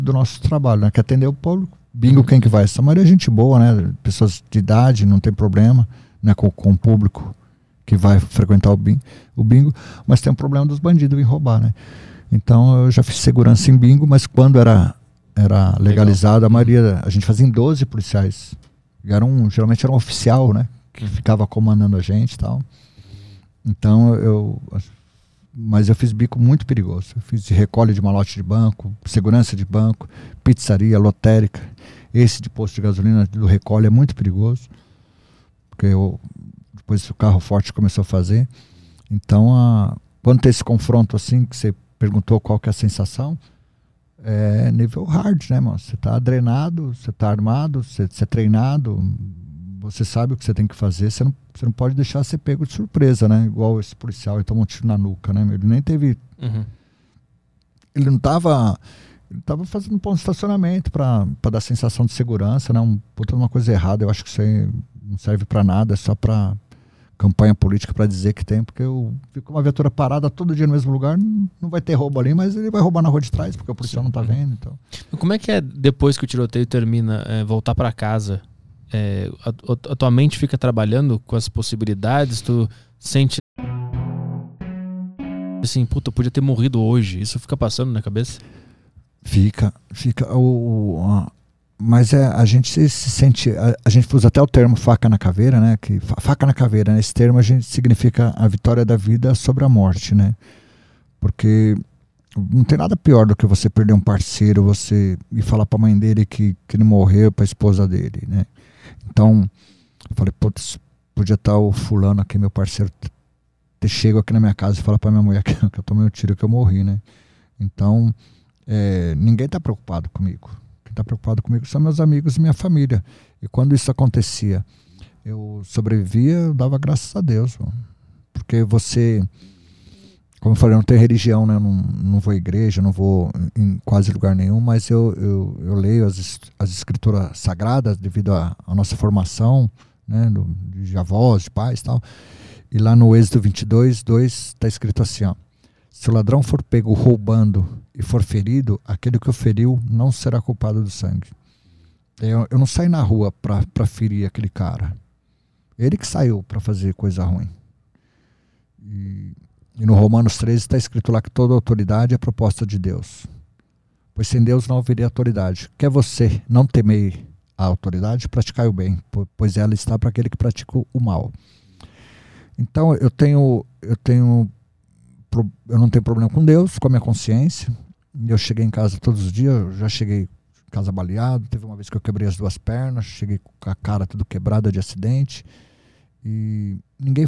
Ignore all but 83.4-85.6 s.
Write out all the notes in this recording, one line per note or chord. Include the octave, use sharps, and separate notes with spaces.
B2 B3
B2 E3 F3 B3
F#3
F#3 C#4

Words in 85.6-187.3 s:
assim, puta, eu podia ter morrido hoje. Isso fica passando na cabeça? Fica, fica. O, o- a- mas é, a gente se, se sente. A, a gente usa até o termo faca na caveira, né? Que, fa- faca na caveira, né? Esse termo a gente significa a vitória da vida sobre a morte, né? Porque não tem nada pior do que você perder um parceiro, você ir falar pra mãe dele que, que ele morreu, pra esposa dele, né? Então, eu falei, putz, podia estar o fulano aqui, meu parceiro, ter chego aqui na minha casa e falar pra minha mulher que, que eu tomei um tiro, que eu morri, né? Então, é, ninguém está preocupado comigo. Quem está preocupado comigo são meus amigos e minha família. E quando isso acontecia, eu sobrevivia, eu dava graças a Deus. Porque você, como eu falei, eu não tenho religião, né? Eu não, não vou à igreja, não vou em quase lugar nenhum, mas eu, eu, eu leio as, as escrituras sagradas devido à nossa formação, né? Do, de avós, de pais e tal. E lá no Êxodo 22, 2, está escrito assim, ó. Se o ladrão for pego roubando e for ferido, aquele que o feriu não será culpado do sangue. Eu, eu não saí na rua para ferir aquele cara. Ele que saiu para fazer coisa ruim. E, e no Romanos 13 está escrito lá que toda autoridade é proposta de Deus. Pois sem Deus não haveria autoridade. Quer você não temer a autoridade, praticar o bem, pois ela está para aquele que pratica o mal. Então eu tenho, eu tenho, eu não tenho problema com Deus, com a minha consciência. Eu cheguei em casa todos os dias, já cheguei casa baleado. Teve uma vez que eu quebrei as duas pernas, cheguei com a cara tudo quebrada de acidente. E ninguém